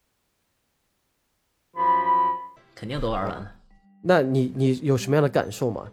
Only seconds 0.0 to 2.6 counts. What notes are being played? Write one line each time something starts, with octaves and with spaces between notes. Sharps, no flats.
F#2 F3 B5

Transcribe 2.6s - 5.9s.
肯定都玩完了。那你你有什么样的感受吗？